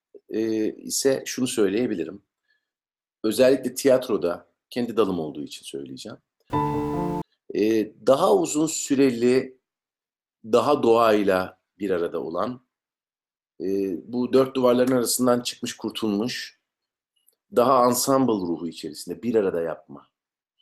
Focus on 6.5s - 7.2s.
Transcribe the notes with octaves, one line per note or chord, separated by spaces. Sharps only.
D2 A5 B5
D2
F3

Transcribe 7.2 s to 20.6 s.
E, daha uzun süreli, daha doğayla bir arada olan, e, bu dört duvarların arasından çıkmış, kurtulmuş, daha ensemble ruhu içerisinde bir arada yapma,